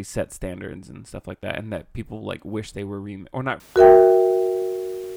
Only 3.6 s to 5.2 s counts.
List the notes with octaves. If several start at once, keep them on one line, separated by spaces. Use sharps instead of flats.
F#4 A#4 E5 G5